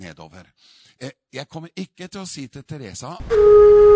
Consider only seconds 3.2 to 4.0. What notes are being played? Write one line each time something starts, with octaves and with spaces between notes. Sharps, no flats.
A#4
G#4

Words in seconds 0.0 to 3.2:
nedover. Eh, jeg kommer ikke til å si til Teresa